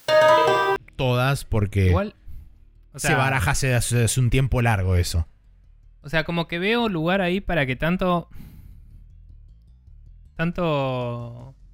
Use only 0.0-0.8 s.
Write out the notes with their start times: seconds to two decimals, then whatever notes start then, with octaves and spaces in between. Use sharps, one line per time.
0.08 D#4 D#5
0.21 D#4
0.28 E4
0.38 A#4
0.47 G4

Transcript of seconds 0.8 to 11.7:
todas porque Igual. O sea, se baraja hace, hace- hace un tiempo largo eso. O sea, como que veo lugar ahí para que tanto. Tanto.